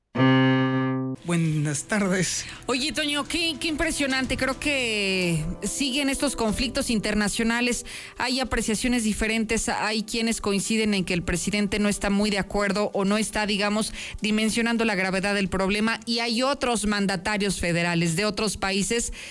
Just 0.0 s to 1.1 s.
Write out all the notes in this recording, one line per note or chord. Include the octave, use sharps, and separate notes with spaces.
C3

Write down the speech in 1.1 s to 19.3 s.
Buenas tardes. Oye, Toño, qué, qué, impresionante. Creo que siguen estos conflictos internacionales. Hay apreciaciones diferentes. Hay quienes coinciden en que el presidente no está muy de acuerdo o no está, digamos, dimensionando la gravedad del problema. Y hay otros mandatarios federales de otros países